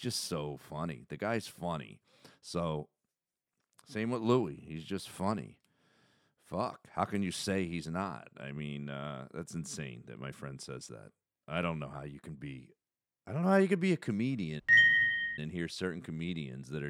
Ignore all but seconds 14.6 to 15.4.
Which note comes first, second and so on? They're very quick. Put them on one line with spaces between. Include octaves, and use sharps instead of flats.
A#6 B6 G7